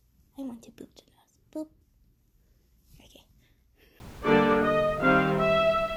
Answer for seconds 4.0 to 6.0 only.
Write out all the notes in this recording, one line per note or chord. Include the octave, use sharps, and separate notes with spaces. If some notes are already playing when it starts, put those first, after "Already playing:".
D3 G3 A#3 D4 D5
D#5
D#3 G3 C4 F5
E5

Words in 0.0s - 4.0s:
I want to boot Boop. Okay.